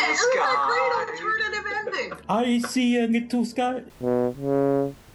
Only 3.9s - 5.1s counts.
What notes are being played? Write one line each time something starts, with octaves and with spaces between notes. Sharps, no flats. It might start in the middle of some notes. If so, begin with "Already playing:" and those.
B2
C#3